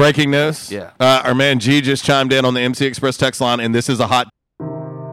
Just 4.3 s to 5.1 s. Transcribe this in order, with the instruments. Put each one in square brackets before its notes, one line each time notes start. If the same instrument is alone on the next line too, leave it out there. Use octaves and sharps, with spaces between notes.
[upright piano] C3 D#3